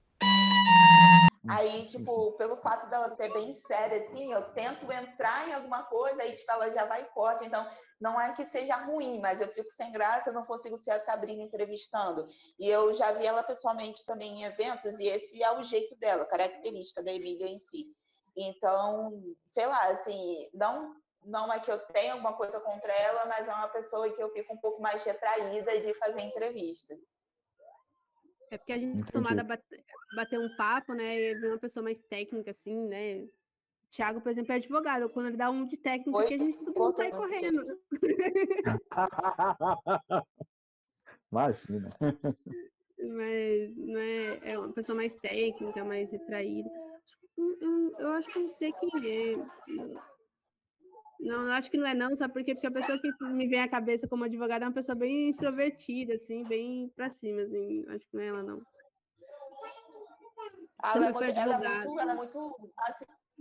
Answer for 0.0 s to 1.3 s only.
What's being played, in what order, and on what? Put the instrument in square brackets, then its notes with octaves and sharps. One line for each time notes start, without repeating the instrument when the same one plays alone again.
[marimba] G3 [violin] B5
[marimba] F3 [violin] A#5
[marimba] E3
F3
E3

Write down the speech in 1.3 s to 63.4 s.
Aí, tipo, pelo fato dela ser bem séria, assim, eu tento entrar em alguma coisa, aí tipo, ela já vai e corta. Então, não é que seja ruim, mas eu fico sem graça, não consigo ser a Sabrina entrevistando. E eu já vi ela pessoalmente também em eventos, e esse é o jeito dela, característica da Emília em si. Então, sei lá, assim, não não é que eu tenha alguma coisa contra ela, mas é uma pessoa que eu fico um pouco mais retraída de fazer entrevista. É porque a gente é acostumada a bater, bater, um papo, né? E ver uma pessoa mais técnica, assim, né? O Thiago, por exemplo, é advogado. Quando ele dá um de técnico, Oi, que a gente todo mundo sai correndo. Imagina. Mas né, é uma pessoa mais técnica, mais retraída. Eu, eu acho que não sei quem é. Não, acho que não é não, sabe por quê? Porque a pessoa que me vem à cabeça como advogada é uma pessoa bem extrovertida, assim, bem pra cima, assim. Acho que não é ela, não. Ela, é muito, ela, é muito, ela é muito, assim,